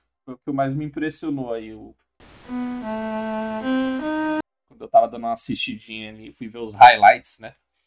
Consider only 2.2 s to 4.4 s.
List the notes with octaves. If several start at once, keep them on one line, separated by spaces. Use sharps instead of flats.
B3
A3
C4
D#4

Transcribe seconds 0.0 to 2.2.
foi o que mais me impressionou aí. O,